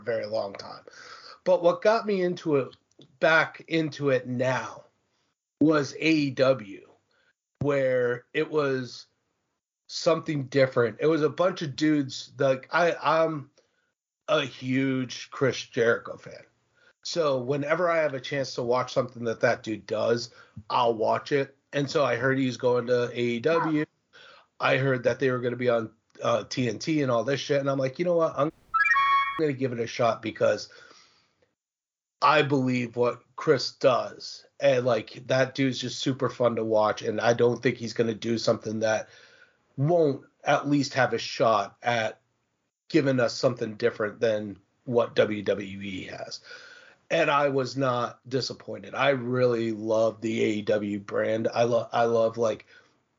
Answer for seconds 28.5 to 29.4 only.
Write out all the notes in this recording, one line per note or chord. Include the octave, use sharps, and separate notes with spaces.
E6
G#6
D7
A#6
C#6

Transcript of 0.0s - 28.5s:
very long time. But what got me into it back into it now was AEW, where it was something different. It was a bunch of dudes like I I'm a huge Chris Jericho fan. So whenever I have a chance to watch something that that dude does, I'll watch it. And so I heard he's going to AEW. I heard that they were going to be on uh, TNT and all this shit. And I'm like, you know what? I'm